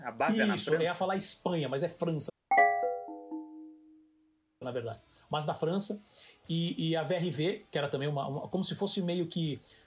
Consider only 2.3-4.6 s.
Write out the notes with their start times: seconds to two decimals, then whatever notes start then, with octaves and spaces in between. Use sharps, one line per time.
2.51 G5
2.57 G#4 D5 F5
2.83 B4
3.08 D#4
3.31 D#4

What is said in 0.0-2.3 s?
A base Isso, é na França. eu ia falar Espanha, mas é França,